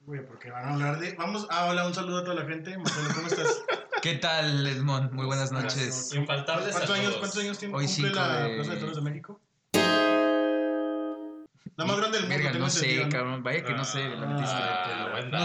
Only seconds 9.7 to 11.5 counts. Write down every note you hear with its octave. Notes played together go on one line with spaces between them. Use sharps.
D#4 G#4 C5 E5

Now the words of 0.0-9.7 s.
Güey, porque van a hablar de. Vamos a hola, un saludo a toda la gente. Marcelo, ¿cómo estás? ¿Qué tal, Edmond? Muy buenas noches. Infaltables ¿Cuántos años. ¿Cuántos años tiene, Hoy cumple cinco la de- Plaza de Toros de México?